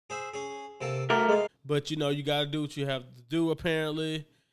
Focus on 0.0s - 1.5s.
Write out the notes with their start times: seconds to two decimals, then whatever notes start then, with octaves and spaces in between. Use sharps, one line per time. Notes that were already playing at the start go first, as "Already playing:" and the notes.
0.10 G#4 C5 E5
0.34 C#4 G#4
0.81 C3 A#3 A4
1.10 A3 F#4 A#4
1.29 G#3 B3 F5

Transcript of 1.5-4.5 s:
But you know, you got to do what you have to do. Apparently,